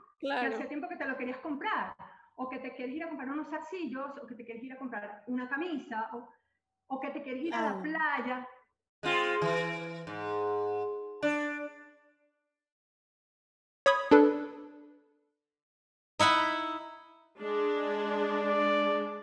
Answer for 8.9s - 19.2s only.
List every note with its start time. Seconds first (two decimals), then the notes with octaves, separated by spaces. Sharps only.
9.03 G#3 C4 F4
9.42 E3
10.07 G#2
11.23 D4
13.86 C#5 B5 D#6 G#6
14.11 D4 A4 B4
16.19 D#4 E4 F#5 B5
17.40 G#3 D4
18.30 D5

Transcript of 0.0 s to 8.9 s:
que hace tiempo que te lo querías comprar, o que te quieres ir a comprar unos zarcillos, o que te quieres ir a comprar una camisa, o, o que te quieres ir a la ah. playa.